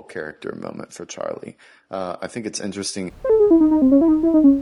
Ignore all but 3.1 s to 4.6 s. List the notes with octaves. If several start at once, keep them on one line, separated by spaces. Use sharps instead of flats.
C5
A4
G#4
E4
D#4
D#4
C4
C#4
E4
D#4
E4
D#4
C#4